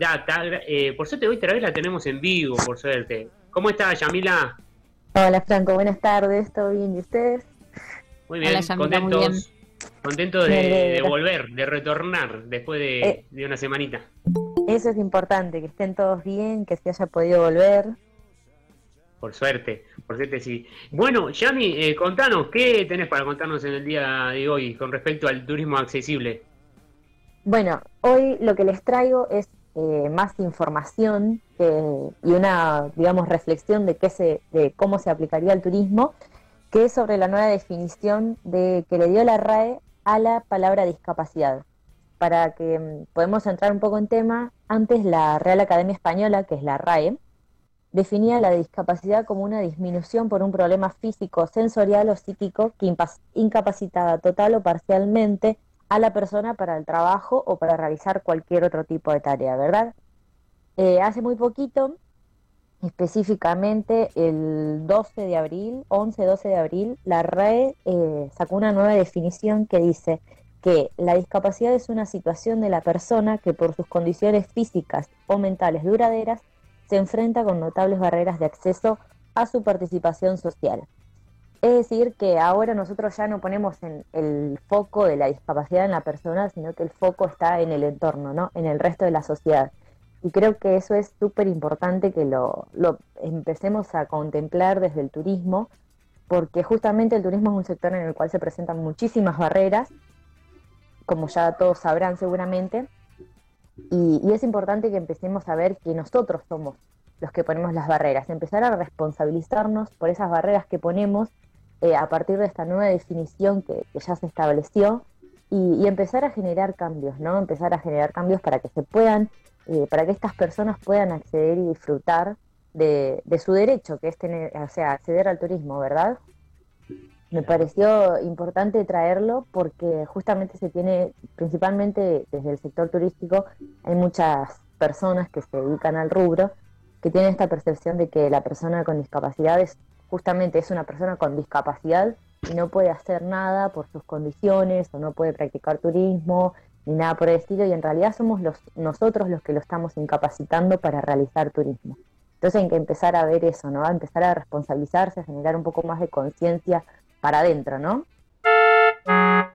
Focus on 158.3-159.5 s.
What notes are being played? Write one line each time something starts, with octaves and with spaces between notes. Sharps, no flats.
A4 F5
F#3 G#4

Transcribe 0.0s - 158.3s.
data. Eh, por suerte, hoy otra vez la tenemos en vivo, por suerte. ¿Cómo está, Yamila? Hola, Franco, buenas tardes, ¿todo bien? ¿Y ustedes? Muy bien, contentos. Contento de, volver, de retornar después eh, de, una semanita. Eso es importante, que estén todos bien, que se haya podido volver. Por suerte, por suerte sí. Bueno, Yami, eh, contanos, ¿qué tenés para contarnos en el día de hoy con respecto al turismo accesible? Bueno, hoy lo que les traigo es eh, más información y una, digamos, reflexión de, qué se, de cómo se aplicaría el turismo que es sobre la nueva definición de que le dio la RAE a la palabra discapacidad. Para que mm, podamos entrar un poco en tema, antes la Real Academia Española, que es la RAE, definía la discapacidad como una disminución por un problema físico, sensorial o psíquico que incapacitaba total o parcialmente a la persona para el trabajo o para realizar cualquier otro tipo de tarea, ¿verdad? Eh, hace muy poquito específicamente el 12 de abril, 11-12 de abril, la RAE eh, sacó una nueva definición que dice que la discapacidad es una situación de la persona que por sus condiciones físicas o mentales duraderas se enfrenta con notables barreras de acceso a su participación social. Es decir, que ahora nosotros ya no ponemos en el foco de la discapacidad en la persona, sino que el foco está en el entorno, ¿no? en el resto de la sociedad. Y creo que eso es súper importante que lo, empecemos a contemplar desde el turismo, porque justamente el turismo es un sector en el cual se presentan muchísimas barreras, como ya todos sabrán seguramente, y, es importante que empecemos a ver que nosotros somos los que ponemos las barreras, empezar a responsabilizarnos por esas barreras que ponemos eh, a partir de esta nueva definición que, ya se estableció y, y, empezar a generar cambios, ¿no? Empezar a generar cambios para que se puedan para que estas personas puedan acceder y disfrutar de, su derecho, que es tener, o sea, acceder al turismo, ¿verdad? Me pareció importante traerlo porque justamente se tiene, principalmente desde el sector turístico, hay muchas personas que se dedican al rubro que tienen esta percepción de que la persona con discapacidad es justamente es una persona con discapacidad y no puede hacer nada por sus condiciones o no puede practicar turismo ni nada por el estilo, y en realidad somos los, nosotros los que lo estamos incapacitando para realizar turismo. Entonces hay que empezar a ver eso, ¿no? A empezar a responsabilizarse, a generar un poco más de conciencia para adentro, ¿no?